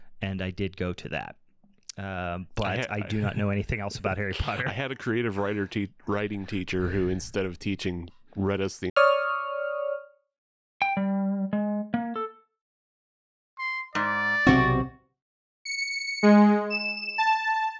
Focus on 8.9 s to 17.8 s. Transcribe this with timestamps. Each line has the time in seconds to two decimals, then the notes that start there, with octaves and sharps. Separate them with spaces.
8.96 C#5 D5 C#6 D#6 F6
10.82 G5
10.97 G3
11.53 G#3
11.94 A#3
12.16 A4
13.59 C6
13.95 G#2 D5
14.47 B1 C3 C4 F#4
15.65 C#7
16.23 G#3
16.70 E7
17.18 A5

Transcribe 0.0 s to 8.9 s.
and I did go to that. Um, but I I, do not know anything else about Harry Potter. I had a creative writer te- writing teacher who, instead of teaching, read us the